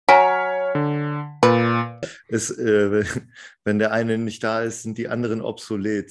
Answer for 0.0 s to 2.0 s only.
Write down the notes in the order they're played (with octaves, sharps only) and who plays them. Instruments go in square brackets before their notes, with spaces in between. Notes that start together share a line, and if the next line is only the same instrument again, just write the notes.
[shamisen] F#3 [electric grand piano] C#5 F6 B6 [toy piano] G#5 A#5
[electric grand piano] D3
[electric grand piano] A#2 [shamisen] B4